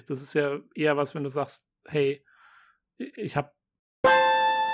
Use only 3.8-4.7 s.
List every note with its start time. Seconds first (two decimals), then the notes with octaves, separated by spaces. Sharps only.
4.04 C5 A5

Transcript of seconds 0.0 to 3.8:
Das ist ja eher was, wenn du sagst, hey, ich habe